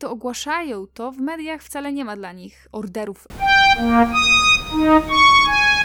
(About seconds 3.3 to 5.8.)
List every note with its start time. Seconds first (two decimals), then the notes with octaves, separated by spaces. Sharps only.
3.41 G5
3.78 A#3
4.13 D#6
4.72 D#4
5.10 C#6
5.47 G#5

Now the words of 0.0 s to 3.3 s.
to ogłaszają, to w mediach wcale nie ma dla nich orderów